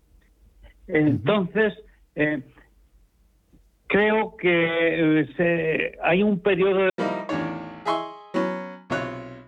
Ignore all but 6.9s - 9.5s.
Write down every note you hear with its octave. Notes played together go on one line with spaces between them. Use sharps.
F3 G3 A#3 D#4 E4
A1 E2 D#3 D4 C#5
G#4 D#5 E5 G#5 C6 C#6
F#3 B3 C#4
B1 C3 F4 C#5 F#6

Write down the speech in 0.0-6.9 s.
Entonces, eh, creo que eh, hay un periodo